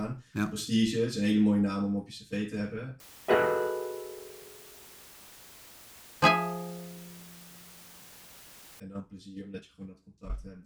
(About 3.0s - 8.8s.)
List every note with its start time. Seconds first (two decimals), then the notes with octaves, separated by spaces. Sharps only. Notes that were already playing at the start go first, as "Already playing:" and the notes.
3.28 F#4 G#4 A4 B4 D#5 E5
6.22 F3 G#4 E5 G#5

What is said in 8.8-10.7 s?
En dan plezier, omdat je gewoon dat contact hebt.